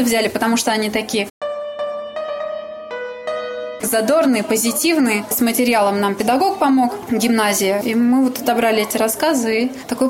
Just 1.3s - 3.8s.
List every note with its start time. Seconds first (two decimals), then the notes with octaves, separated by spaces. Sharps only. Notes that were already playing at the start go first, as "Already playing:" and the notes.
1.42 D5
1.79 D5
2.16 D#5
2.28 D5
2.40 D#5
2.91 B4
3.27 D#5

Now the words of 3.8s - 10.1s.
задорные, позитивные. С материалом нам педагог помог, гимназия. И мы вот отобрали эти рассказы. И такой